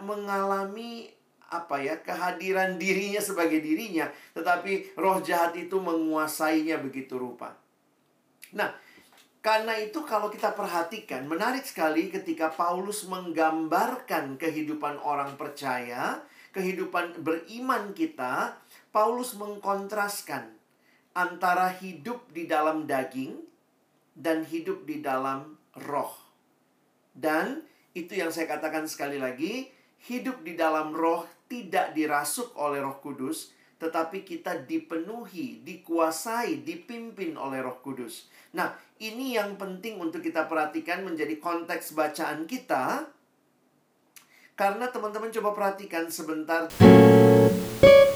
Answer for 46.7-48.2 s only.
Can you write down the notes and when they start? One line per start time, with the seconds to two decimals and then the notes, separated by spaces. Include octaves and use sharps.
46.80 A#2 F#3 A3 A#3 C#4
47.83 C#5 D5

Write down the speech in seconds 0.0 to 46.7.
mengalami apa ya kehadiran dirinya sebagai dirinya Tetapi roh jahat itu menguasainya begitu rupa. Nah karena itu kalau kita perhatikan menarik sekali ketika Paulus menggambarkan kehidupan orang percaya kehidupan beriman kita, Paulus mengkontraskan antara hidup di dalam daging dan hidup di dalam roh. Dan itu yang saya katakan sekali lagi, hidup di dalam roh tidak dirasuk oleh Roh Kudus, tetapi kita dipenuhi, dikuasai, dipimpin oleh Roh Kudus. Nah, ini yang penting untuk kita perhatikan menjadi konteks bacaan kita karena teman-teman coba perhatikan sebentar